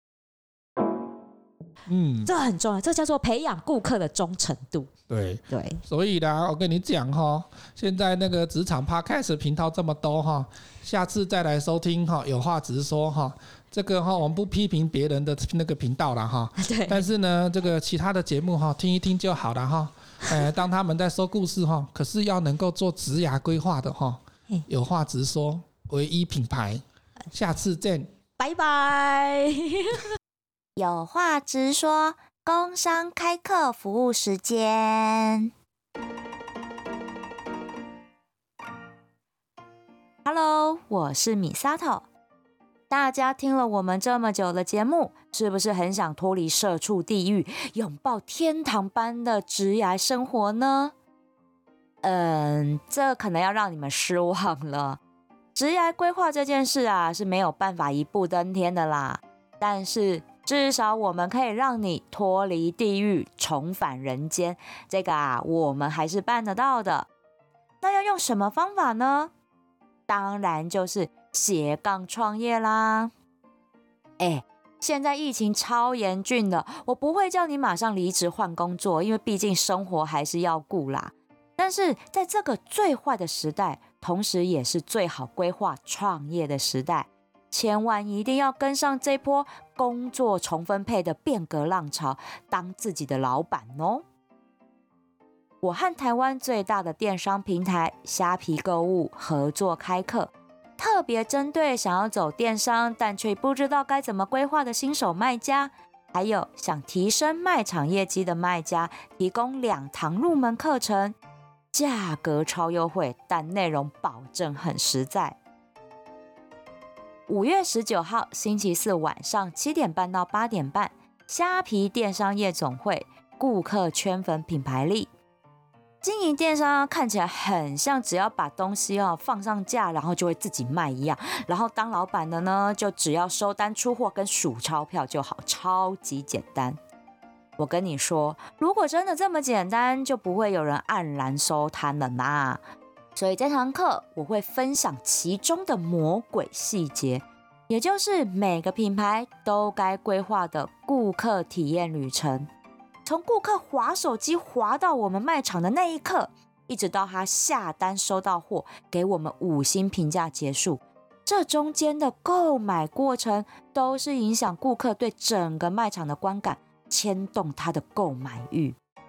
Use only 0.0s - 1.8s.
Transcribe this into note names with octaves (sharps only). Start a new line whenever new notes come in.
G#3 A#3 C#4 E4 F#4 C5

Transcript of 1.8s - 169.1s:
嗯，这很重要，这叫做培养顾客的忠诚度。对对，所以呢，我跟你讲哈，现在那个职场 Podcast 频道这么多哈，下次再来收听哈，有话直说哈。这个哈，我们不批评别人的那个频道了哈。对。但是呢，这个其他的节目哈，听一听就好了哈。呃，当他们在说故事哈，可是要能够做职涯规划的哈，有话直说，唯一品牌，下次见，拜拜。有话直说，工商开课服务时间。Hello，我是米萨头。大家听了我们这么久的节目，是不是很想脱离社畜地狱，拥抱天堂般的职涯生活呢？嗯，这可能要让你们失望了。职涯规划这件事啊，是没有办法一步登天的啦。但是至少我们可以让你脱离地狱，重返人间。这个啊，我们还是办得到的。那要用什么方法呢？当然就是。斜杠创业啦！哎，现在疫情超严峻的，我不会叫你马上离职换工作，因为毕竟生活还是要顾啦。但是在这个最坏的时代，同时也是最好规划创业的时代，千万一定要跟上这波工作重分配的变革浪潮，当自己的老板哦！我和台湾最大的电商平台虾皮购物合作开课。特别针对想要走电商但却不知道该怎么规划的新手卖家，还有想提升卖场业绩的卖家，提供两堂入门课程，价格超优惠，但内容保证很实在。五月十九号星期四晚上七点半到八点半，虾皮电商夜总会，顾客圈粉品牌力。经营电商看起来很像只要把东西哦放上架，然后就会自己卖一样。然后当老板的呢，就只要收单出货跟数钞票就好，超级简单。我跟你说，如果真的这么简单，就不会有人黯然收摊了啦。所以这堂课我会分享其中的魔鬼细节，也就是每个品牌都该规划的顾客体验旅程。从顾客滑手机滑到我们卖场的那一刻，一直到他下单收到货，给我们五星评价结束，这中间的购买过程都是影响顾客对整个卖场的观感，牵动他的购买欲。